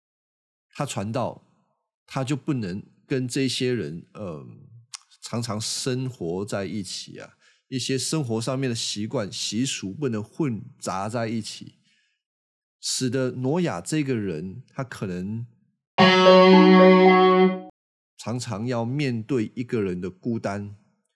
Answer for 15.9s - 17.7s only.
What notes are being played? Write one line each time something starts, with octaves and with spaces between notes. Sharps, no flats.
F#3 F#5
C#5
D#4
C#5
F#5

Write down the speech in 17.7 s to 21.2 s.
常常要面对一个人的孤单，